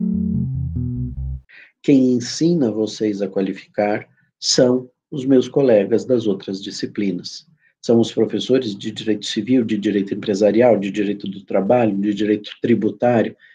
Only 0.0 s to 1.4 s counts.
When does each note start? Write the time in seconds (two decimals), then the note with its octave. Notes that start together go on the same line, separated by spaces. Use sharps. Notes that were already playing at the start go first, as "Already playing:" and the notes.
Already playing: F#3 A3
0.13 E2
0.34 C3
0.55 E2
0.76 B2
0.96 C2
1.17 C2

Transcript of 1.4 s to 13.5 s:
Quem ensina vocês a qualificar são os meus colegas das outras disciplinas. São os professores de direito civil, de direito empresarial, de direito do trabalho, de direito tributário,